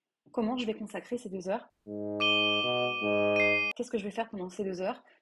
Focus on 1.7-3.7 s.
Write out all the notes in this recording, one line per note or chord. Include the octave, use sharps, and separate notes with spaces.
G#2
D6 D#7 G7
B2
G#2
C7 D#7